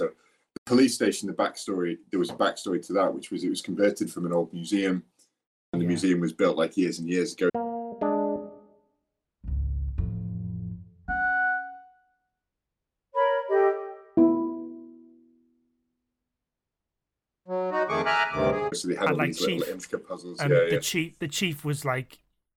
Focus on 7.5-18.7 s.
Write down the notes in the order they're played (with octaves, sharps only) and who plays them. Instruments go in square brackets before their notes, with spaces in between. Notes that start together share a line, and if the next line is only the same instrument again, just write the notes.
[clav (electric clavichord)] A#3
G#3 D4
[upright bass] G#1 C#2
A1 F2
[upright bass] C#4 [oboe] F#5
[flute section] A#4 C#5 B5
G4 A4 D#5
[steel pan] B3 E4
[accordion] F#3
D#4 F#4
F2 D#3 A3 G#4 C#6 D6
E5 G#5 A#5 D6 F6 F#6
D2 G2 C3 D#3 D6
G#4